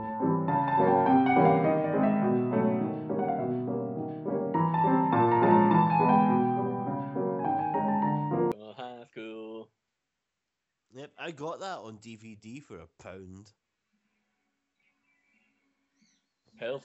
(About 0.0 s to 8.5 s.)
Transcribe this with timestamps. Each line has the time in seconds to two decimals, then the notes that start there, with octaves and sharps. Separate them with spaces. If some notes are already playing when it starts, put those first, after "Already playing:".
Already playing: A2 A5
0.20 E3 G3 C4
0.48 C#3 A5
0.68 A5
0.77 F#3 A#3 C#4
0.87 G5
1.06 C3 G5
1.26 F#5
1.36 E3 G3 A#3 C#4
1.45 F5
1.64 D#3 D#5
1.84 D5
1.93 G#3 C4
2.03 E5
2.22 B2
2.51 F#3 A3 C#4
2.80 D#3
3.09 G3 A#3 C#4
3.19 F#5
3.28 F5
3.39 B2 E5
3.67 G3 A#3 C#4
3.96 D#3
4.25 G3 A#3 C#4
4.54 E3 A#5
4.74 A5
4.84 G3 C4
5.12 A#2 A5
5.32 A#5
5.42 F3 G#3 C#4 A5
5.51 A#5
5.70 E3 A5
5.90 G#5
5.99 G#3 B3
6.09 G5
6.28 B2
6.57 G3 B3
6.87 C#3
7.15 F#3 A#3 C#4
7.39 G#5
7.45 D#3 G5
7.59 G#5
7.73 G#3 C#4 A#5
7.88 A5
8.02 D3 A#5
8.31 F3 A#3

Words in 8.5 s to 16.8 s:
on high school. Yep, I got that on DVD for a pound. Hell's